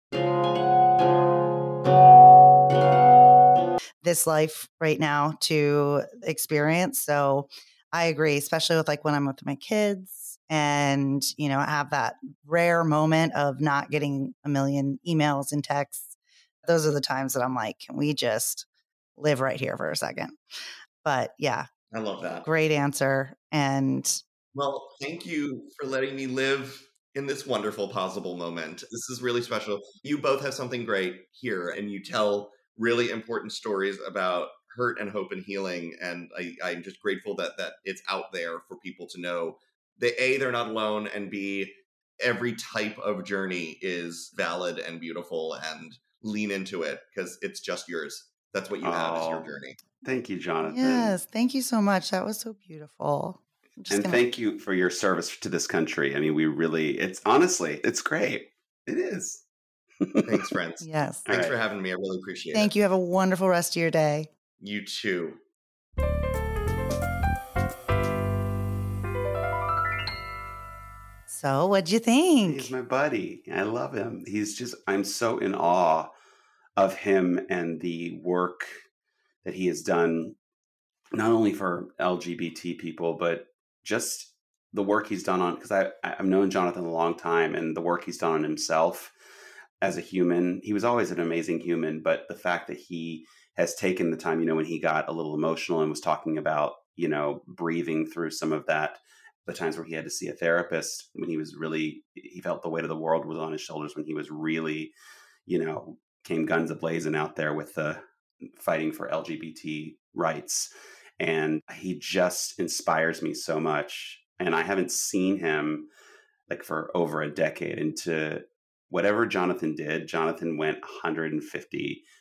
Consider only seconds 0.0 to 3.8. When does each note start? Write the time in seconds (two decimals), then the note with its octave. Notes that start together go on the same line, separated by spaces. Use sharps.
0.12 C#3 F3 G#3 F5
0.44 G#5
0.55 F#5
0.99 C#3 F3 G#3 G#5
1.84 C#3 F#3 B3
2.70 C#3 F#3 B3 F#5
2.81 F5
2.92 F#5
3.56 F3 B3